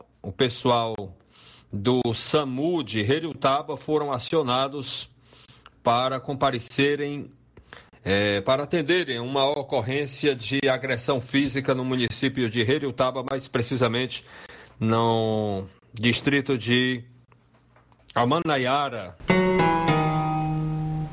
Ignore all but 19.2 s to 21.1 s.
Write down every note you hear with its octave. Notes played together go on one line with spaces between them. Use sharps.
F#3
E3
D#3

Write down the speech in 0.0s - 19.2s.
o pessoal do SAMU de Heriutaba foram acionados para comparecerem é, para atenderem uma ocorrência de agressão física no município de Heriutaba, mais precisamente no distrito de Amanaiara